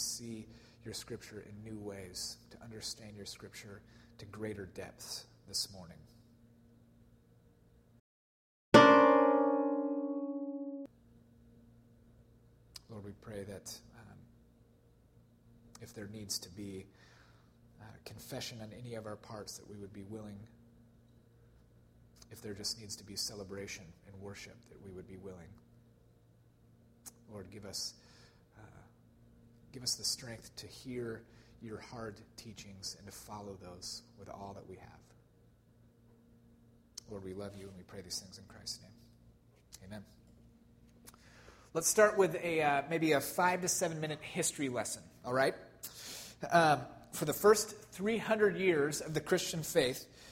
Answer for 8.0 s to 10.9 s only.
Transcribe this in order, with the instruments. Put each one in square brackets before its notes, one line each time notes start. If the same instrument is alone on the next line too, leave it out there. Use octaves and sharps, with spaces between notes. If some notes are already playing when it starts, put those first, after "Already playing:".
[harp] C#4 [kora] D4 [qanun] A#4 C5 D5